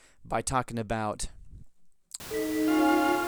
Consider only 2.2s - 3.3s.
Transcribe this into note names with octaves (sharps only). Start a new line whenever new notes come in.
D#4 A4 B6
C#4 F4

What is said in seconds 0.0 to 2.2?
by talking about